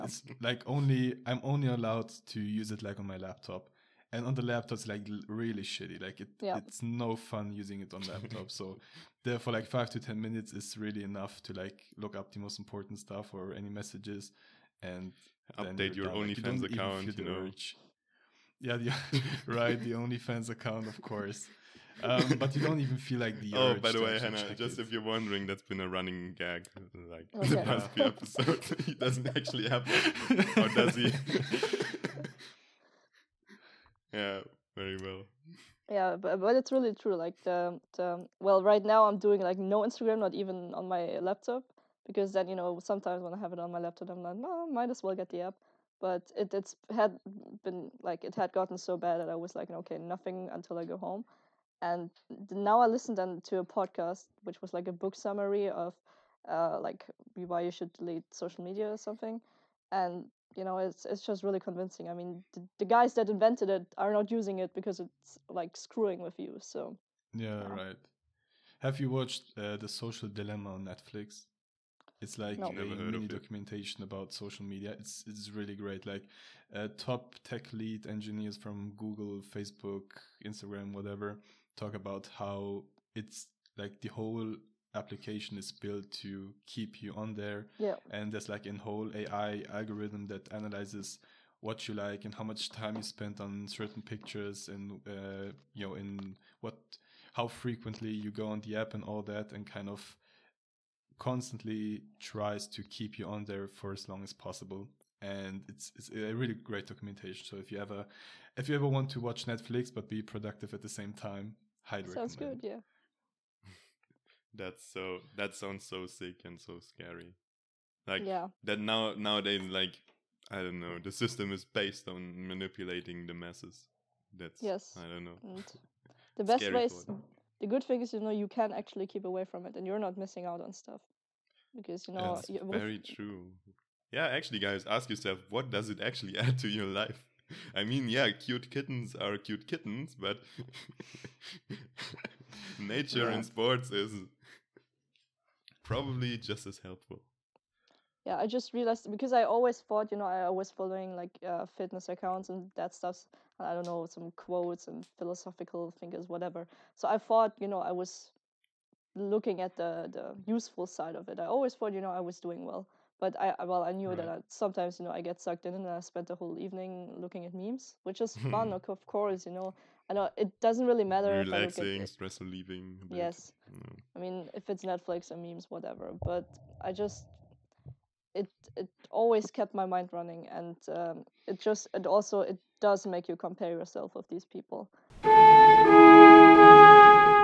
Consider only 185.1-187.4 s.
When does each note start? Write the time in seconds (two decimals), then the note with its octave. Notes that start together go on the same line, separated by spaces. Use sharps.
185.27 A4
185.86 E4 G#4
186.59 G#4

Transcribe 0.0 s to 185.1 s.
it's like only I'm only allowed to use it like on my laptop and on the laptop it's like really shitty like it Yeah. it's no fun using it on laptop so therefore like five to ten minutes is really enough to like look up the most important stuff or any messages and Update your. Like, OnlyFans account, you know. Urge. yeah the, right the OnlyFans account of course um, but you don't even feel like the Oh, urge by the way, Hannah, just it. if you're wondering, that's been a running gag, like the past few episodes. he doesn't actually have one, or does he? yeah, very well. Yeah, but, but it's really true. Like the, the well, right now I'm doing like no Instagram, not even on my laptop. because then you know sometimes when I have it on my laptop, I'm like, no, might as well get the app. But it it's had been like it had gotten so bad that I was like, okay, nothing until I go home. And now I listened then to a podcast which was like a book summary of uh, like why you should delete social media or something. And you know it's it's just really convincing. I mean, the, the guys that invented it are not using it because it's like screwing with you. So yeah, Yeah. right. Have you watched uh, the Social Dilemma on Netflix? It's like No. a Never heard of mini documentation about social media. It's it's really great. Like uh, top tech lead engineers from Google, Facebook, Instagram, whatever, talk about how it's like the whole application is built to keep you on there yeah, and there's like a whole AI algorithm that analyzes what you like and how much time you spent on certain pictures and uh, you know in what how frequently you go on the app and all that and kind of constantly tries to keep you on there for as long as possible and it's it's a really great documentation so if you ever if you ever want to watch Netflix but be productive at the same time highly sounds recommend. good. Yeah, That's so. That sounds so sick and so scary. Like yeah, that now nowadays, like I don't know, the system is based on manipulating the masses. That's Yes. I don't know. and the best Scary ways. The good thing is, you know, you can actually keep away from it, and you're not missing out on stuff because you know That's you- with- very true. Yeah, actually, guys, ask yourself what does it actually add to your life? I mean, yeah, cute kittens are cute kittens, but nature Yeah. and sports is probably just as helpful. Yeah i just realized because i always thought you know i was following like uh, fitness accounts and that stuff i don't know some quotes and philosophical thinkers whatever so i thought you know i was looking at the the useful side of it i always thought you know i was doing well but i well i knew that I, sometimes you know i get sucked in and i spent the whole evening looking at memes which is fun of course you know i know it doesn't really matter if I at Relaxing, stress relieving. Yes. Mm. I mean, if it's Netflix or memes, whatever. But I just it it always kept my mind running, and um, it just it also it does make you compare yourself with these people.